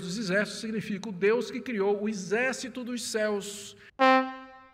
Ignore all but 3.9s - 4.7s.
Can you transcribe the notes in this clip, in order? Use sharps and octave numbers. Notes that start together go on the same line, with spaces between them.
C4